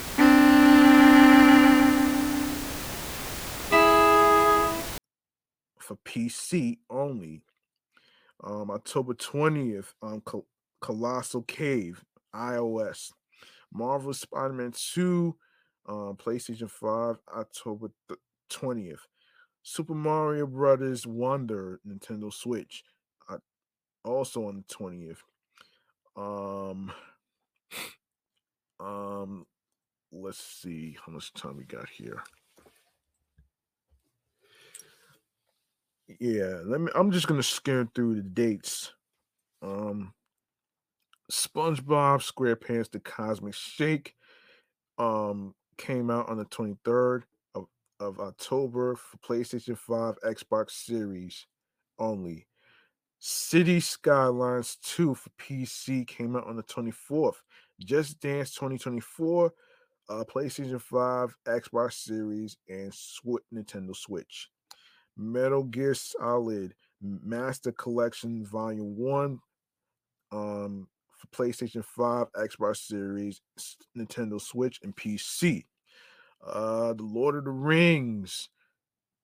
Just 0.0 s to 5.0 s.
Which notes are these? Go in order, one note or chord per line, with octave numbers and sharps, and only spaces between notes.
C4 D4
E4 G#4